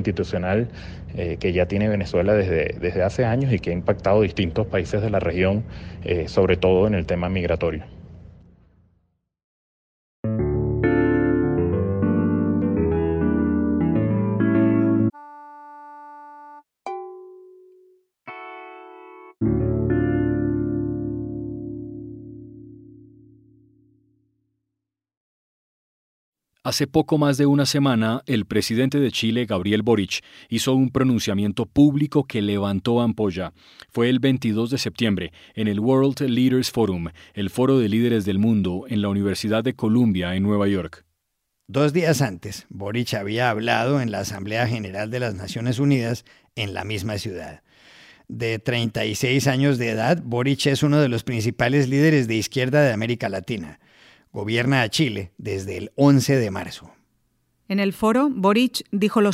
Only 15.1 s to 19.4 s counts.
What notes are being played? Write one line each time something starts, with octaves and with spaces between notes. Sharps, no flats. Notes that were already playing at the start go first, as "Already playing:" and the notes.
D4
F#4 G#4 G5
E4 F#4 A4